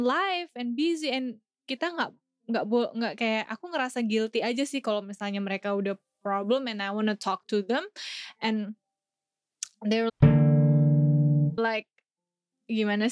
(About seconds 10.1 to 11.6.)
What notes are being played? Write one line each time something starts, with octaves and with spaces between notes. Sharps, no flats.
D3 E3 A#3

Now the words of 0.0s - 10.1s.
life and busy and kita nggak nggak bo- nggak kayak aku ngerasa guilty aja sih kalau misalnya mereka udah problem and I wanna talk to them and they're